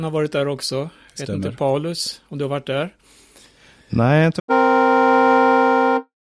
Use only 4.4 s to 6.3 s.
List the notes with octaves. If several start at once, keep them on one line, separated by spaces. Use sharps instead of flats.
C4 A#4